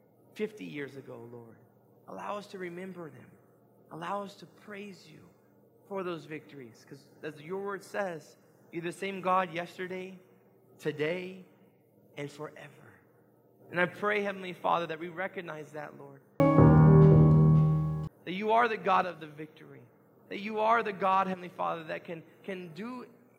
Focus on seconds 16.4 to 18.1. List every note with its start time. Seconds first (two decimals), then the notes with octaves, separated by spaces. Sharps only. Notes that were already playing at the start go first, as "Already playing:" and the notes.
Already playing: D#3 C#4 C#5
16.58 D#2
16.85 G3
17.12 D#2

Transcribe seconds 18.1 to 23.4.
that you are the God of the victory, that you are the God, Heavenly Father, that can, can do